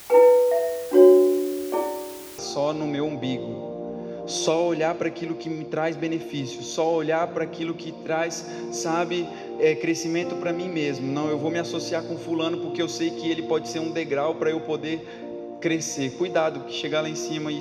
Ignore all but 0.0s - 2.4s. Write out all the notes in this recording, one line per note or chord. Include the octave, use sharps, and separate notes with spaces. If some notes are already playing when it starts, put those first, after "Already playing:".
E4 B4 G#5
E5
D4 F#4 C#5
C#4 E4 G#4 D5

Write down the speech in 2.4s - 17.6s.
só no meu umbigo, só olhar para aquilo que me traz benefício, só olhar para aquilo que traz, sabe, é, crescimento para mim mesmo. Não, eu vou me associar com fulano porque eu sei que ele pode ser um degrau para eu poder crescer. Cuidado, que chegar lá em cima e